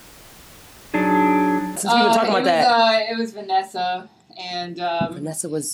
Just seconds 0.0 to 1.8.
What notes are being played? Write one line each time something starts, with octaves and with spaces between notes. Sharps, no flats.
F#3 D4 D#4 G#4